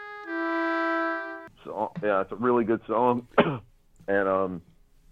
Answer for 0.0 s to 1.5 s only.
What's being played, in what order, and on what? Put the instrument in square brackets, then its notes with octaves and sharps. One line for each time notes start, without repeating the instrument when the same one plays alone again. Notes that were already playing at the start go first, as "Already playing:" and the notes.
Already playing: [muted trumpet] G#4
[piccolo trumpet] E4 [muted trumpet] G4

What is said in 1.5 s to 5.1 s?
song. Yeah, it's a really good song, and um,